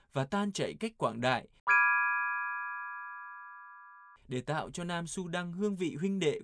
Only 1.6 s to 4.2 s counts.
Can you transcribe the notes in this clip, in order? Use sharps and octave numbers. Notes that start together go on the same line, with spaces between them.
B5 D6 F6 G#6 D7 D#7